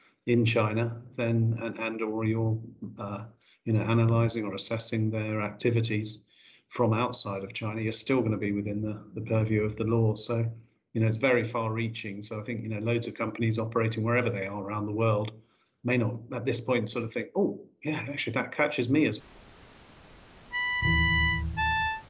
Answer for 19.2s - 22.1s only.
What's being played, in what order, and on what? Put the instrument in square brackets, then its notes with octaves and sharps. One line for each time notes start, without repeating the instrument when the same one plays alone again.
[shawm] B5
[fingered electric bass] D1 D#2 E3 [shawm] B5
[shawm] A5